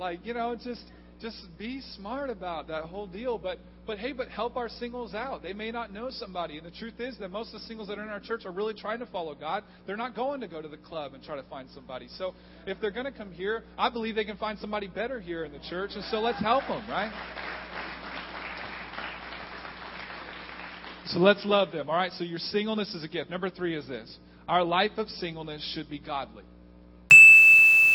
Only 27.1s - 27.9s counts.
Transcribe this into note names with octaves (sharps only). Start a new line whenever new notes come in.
E7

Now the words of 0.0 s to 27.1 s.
Like you know, just just be smart about that whole deal. But but hey, but help our singles out. They may not know somebody. And the truth is that most of the singles that are in our church are really trying to follow God. They're not going to go to the club and try to find somebody. So if they're going to come here, I believe they can find somebody better here in the church. And so let's help them, right? So let's love them. All right. So your singleness is a gift. Number three is this: our life of singleness should be godly.